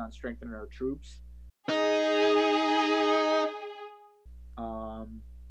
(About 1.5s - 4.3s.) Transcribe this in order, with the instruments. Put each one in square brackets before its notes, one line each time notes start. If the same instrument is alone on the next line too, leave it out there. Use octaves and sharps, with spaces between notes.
[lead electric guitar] D#4 [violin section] G#4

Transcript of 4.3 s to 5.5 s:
Um,